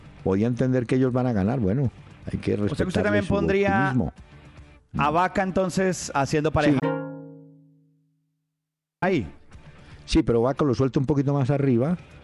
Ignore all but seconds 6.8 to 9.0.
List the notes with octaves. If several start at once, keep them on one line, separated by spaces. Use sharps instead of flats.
D#3 C#4 A#4 C5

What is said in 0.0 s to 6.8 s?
podía entender que ellos van a ganar. Bueno, hay que respetar. sea, que usted también pondría- Optimismo. A Vaca entonces haciendo pareja Sí.